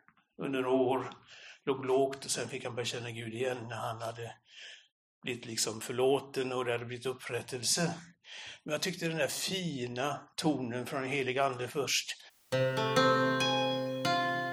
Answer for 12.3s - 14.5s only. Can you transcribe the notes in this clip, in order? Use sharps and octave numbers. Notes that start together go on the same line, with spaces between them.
C3
A3
C4
G#5
F4